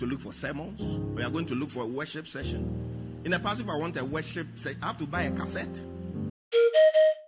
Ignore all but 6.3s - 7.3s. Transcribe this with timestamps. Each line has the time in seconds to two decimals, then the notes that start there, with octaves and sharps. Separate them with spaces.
6.52 A#4
6.73 D#5
6.94 D#5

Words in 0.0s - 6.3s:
to look for sermons, or you are going to look for a worship session, in the past, if I want a worship, say I have to buy a cassette.